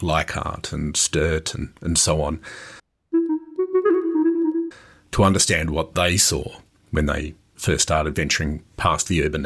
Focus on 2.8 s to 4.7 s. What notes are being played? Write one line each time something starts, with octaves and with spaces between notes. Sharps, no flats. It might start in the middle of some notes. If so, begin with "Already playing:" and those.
E4
D#4
F#4
F#4
G#4
E4
F#4
E4
D#4
E4
E4
D#4
E4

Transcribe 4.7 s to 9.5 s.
to understand what they saw when they first started venturing past the urban